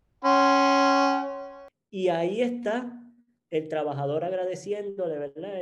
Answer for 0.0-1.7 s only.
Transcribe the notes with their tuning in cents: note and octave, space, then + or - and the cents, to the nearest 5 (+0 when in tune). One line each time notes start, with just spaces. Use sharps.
C#4 +0 F#5 +45 C6 +0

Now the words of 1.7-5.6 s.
y ahí está el trabajador agradeciéndole, ¿verdad?